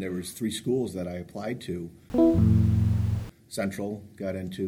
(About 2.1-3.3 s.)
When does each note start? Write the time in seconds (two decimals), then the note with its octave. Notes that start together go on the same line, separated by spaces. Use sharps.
2.14 B3 E4
2.34 F2 A2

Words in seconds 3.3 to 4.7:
Central got into.